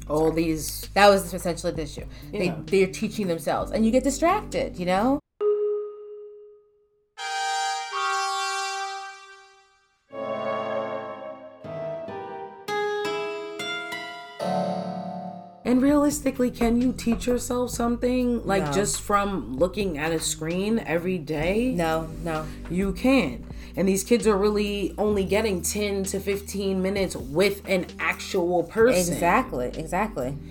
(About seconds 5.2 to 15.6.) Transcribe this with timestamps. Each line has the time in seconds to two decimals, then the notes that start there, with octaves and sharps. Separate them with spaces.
5.41 G#4
7.19 G#4 A#4 G5
7.93 G4 C#6 D#6 F6
10.12 C#2 A2 C4 C#5 D#5
11.64 E2 D3 D#3 E5
12.08 G4 A#4 B4 A5
12.68 G#4
13.05 E4
13.59 F5
13.92 B5
14.40 A2 D3 F3 F#3 A3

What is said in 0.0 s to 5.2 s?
All these. That was essentially the issue. Yeah. They they're teaching themselves, and you get distracted, you know.